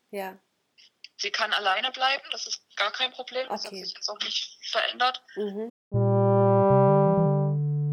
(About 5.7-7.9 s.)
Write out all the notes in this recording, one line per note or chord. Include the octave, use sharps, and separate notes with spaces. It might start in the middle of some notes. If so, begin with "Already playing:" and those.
A#2 G3
C3
D3
E3
E3
D3